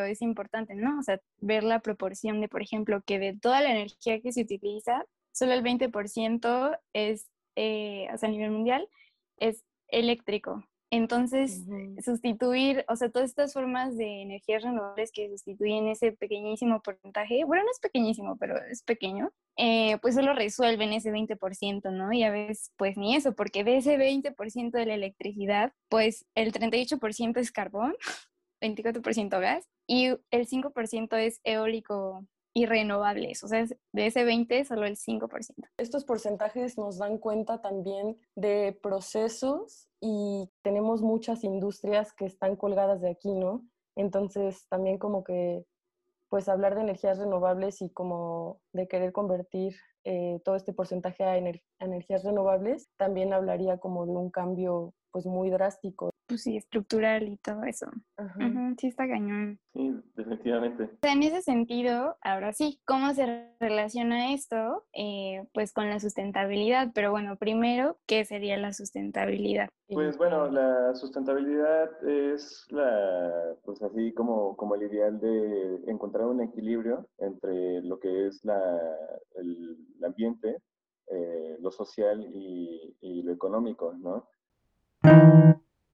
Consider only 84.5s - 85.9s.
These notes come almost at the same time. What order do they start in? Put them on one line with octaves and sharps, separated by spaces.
D#3 D#4 E3